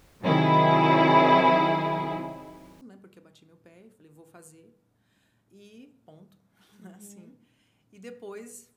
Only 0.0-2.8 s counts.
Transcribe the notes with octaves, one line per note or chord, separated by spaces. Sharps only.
C3 D#3 F#3 E4 G#4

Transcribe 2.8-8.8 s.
né? porque eu bati meu pé e falei, vou fazer. E ponto. né? Assim. E depois,